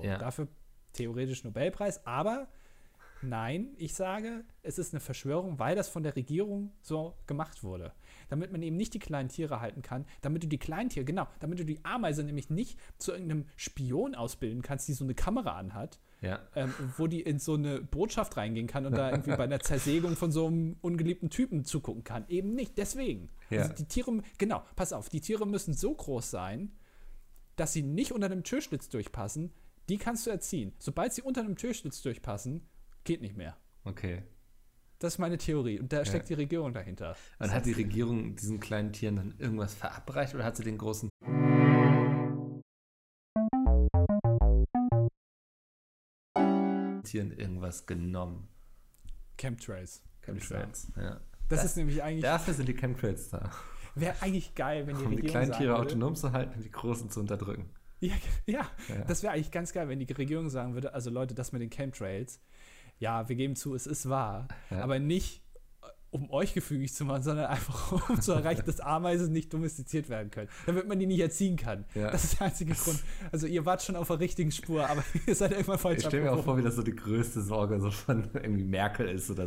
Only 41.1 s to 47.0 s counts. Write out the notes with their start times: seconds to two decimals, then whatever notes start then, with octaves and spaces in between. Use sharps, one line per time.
41.26 B2 D3
43.36 A3
43.53 C4
43.66 B1
43.94 F2
44.09 G#3
44.24 A#2
44.41 A1
44.75 B3
44.92 A#2
46.36 G3 C#4 E4 F#5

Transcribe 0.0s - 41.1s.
Ja. Dafür theoretisch Nobelpreis, aber nein, ich sage, es ist eine Verschwörung, weil das von der Regierung so gemacht wurde. Damit man eben nicht die kleinen Tiere halten kann, damit du die kleinen Tiere, genau, damit du die Ameise nämlich nicht zu irgendeinem Spion ausbilden kannst, die so eine Kamera anhat, Ja. ähm, wo die in so eine Botschaft reingehen kann und da irgendwie bei einer Zersägung von so einem ungeliebten Typen zugucken kann. Eben nicht, deswegen. Ja. Also die Tiere, genau, pass auf, die Tiere müssen so groß sein, dass sie nicht unter einem Türschlitz durchpassen. Die kannst du erziehen. Sobald sie unter einem Türschlitz durchpassen, geht nicht mehr. Okay. Das ist meine Theorie. Und da steckt die Regierung dahinter. Und hat die Regierung diesen kleinen Tieren dann irgendwas verabreicht oder hat sie den großen